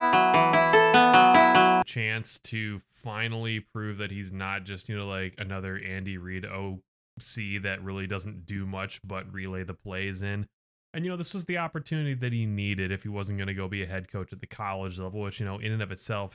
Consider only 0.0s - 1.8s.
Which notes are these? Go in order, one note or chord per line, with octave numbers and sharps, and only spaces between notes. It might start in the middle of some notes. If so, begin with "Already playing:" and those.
Already playing: B3 E4
F#3
E3
E4
A4
B3
F#3
E4
F#3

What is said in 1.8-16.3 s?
chance to finally prove that he's not just, you know, like another Andy Reid OC that really doesn't do much but relay the plays in. And, you know, this was the opportunity that he needed if he wasn't going to go be a head coach at the college level, which, you know, in and of itself